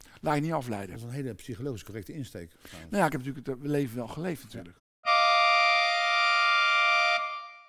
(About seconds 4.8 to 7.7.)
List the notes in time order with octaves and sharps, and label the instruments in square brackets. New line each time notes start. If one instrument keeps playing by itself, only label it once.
[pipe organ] D#5 F5 D6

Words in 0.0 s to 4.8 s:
Laat je niet afleiden. Dat is een hele psychologisch correcte insteek. trouwens. Nou ja, ik heb natuurlijk het leven wel geleefd natuurlijk.